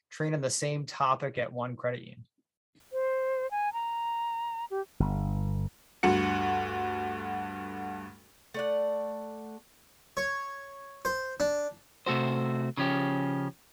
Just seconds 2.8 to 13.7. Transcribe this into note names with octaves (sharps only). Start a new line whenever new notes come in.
C5
G#5
A#5
G4
G1
D2 G2 F#4 C#7
A3 D5 F#5
C#5
C5
D4
C3 A3 F#4 C5
C#3 F3 C#4 G4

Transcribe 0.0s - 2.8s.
training the same topic at one credit union?